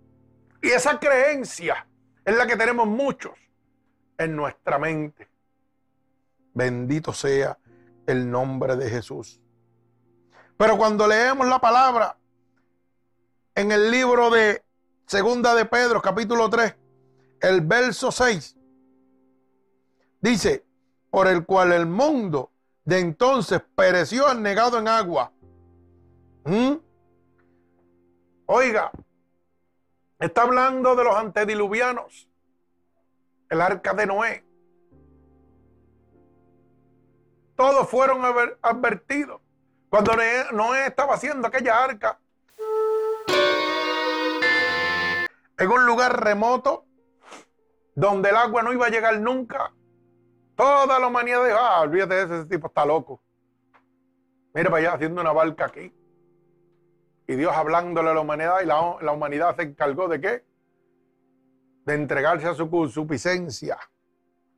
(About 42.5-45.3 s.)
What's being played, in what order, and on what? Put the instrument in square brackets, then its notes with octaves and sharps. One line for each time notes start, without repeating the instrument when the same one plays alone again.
[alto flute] A4
[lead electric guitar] D#4 [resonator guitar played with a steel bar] F#4 C5 D5 [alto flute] B4
[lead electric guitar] F4 A4 [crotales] A6 C7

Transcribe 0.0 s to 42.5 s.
Y esa creencia es la que tenemos muchos en nuestra mente. Bendito sea el nombre de Jesús. Pero cuando leemos la palabra en el libro de Segunda de Pedro, capítulo 3, el verso 6, dice, por el cual el mundo de entonces pereció anegado en agua. ¿Mm? Oiga, Está hablando de los antediluvianos, el arca de Noé. Todos fueron advertidos. Cuando Noé estaba haciendo aquella arca